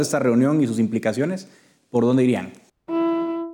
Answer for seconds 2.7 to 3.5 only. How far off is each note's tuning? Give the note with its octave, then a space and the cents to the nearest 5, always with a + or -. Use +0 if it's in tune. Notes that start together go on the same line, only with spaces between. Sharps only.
E4 +20